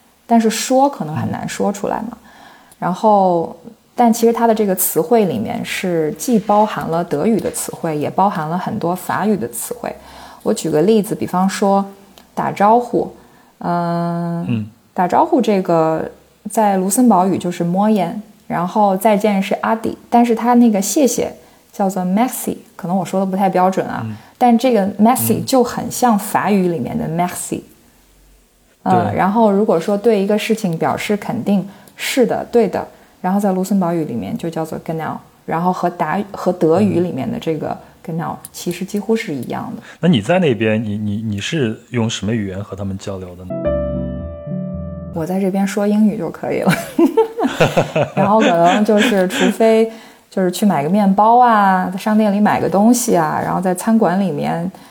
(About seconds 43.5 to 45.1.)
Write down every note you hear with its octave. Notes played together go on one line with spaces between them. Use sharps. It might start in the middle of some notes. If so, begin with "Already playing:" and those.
Already playing: C#3 F#3 B3 E4 E5
C#2 D5
C#3 F#3 B3 E4
E2
D3 F#3
E2